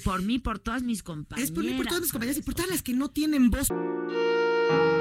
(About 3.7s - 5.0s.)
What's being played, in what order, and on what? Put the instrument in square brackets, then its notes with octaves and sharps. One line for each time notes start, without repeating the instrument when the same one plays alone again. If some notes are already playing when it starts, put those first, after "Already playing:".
Already playing: [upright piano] F3 A#3 D4 F#4
[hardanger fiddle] A#4
[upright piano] F#2 C#3 E3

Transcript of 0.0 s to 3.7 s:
por mí, por todas mis compañeras. Es por mí, por todas mis compañeras y por todas las que no tienen voz